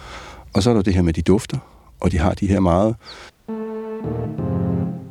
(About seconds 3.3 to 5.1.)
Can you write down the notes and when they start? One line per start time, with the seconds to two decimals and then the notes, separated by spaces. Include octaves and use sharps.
3.49 A3
4.04 D#2 A#2 A3
4.38 F2 G#2 C3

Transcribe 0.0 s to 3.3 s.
Og så er der det her med de dufter, og de har de her meget